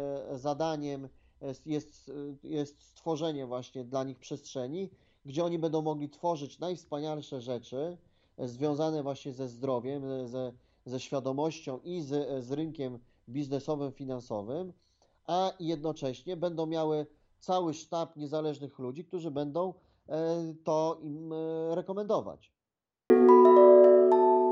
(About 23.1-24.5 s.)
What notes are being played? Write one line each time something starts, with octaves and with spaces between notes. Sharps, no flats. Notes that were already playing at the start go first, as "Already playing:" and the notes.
Already playing: B3 F#4 A4
B5
E5
D5
E5
A5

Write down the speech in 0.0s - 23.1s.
zadaniem jest, jest stworzenie właśnie dla nich przestrzeni, gdzie oni będą mogli tworzyć najwspanialsze rzeczy związane właśnie ze zdrowiem, ze, ze świadomością i z, z rynkiem biznesowym, finansowym, a jednocześnie będą miały cały sztab niezależnych ludzi, którzy będą e, to im e, rekomendować.